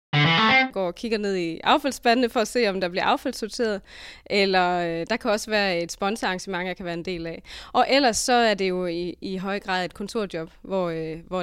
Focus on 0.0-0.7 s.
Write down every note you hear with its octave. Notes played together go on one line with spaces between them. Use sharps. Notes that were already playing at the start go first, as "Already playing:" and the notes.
D3
E3
A3
C4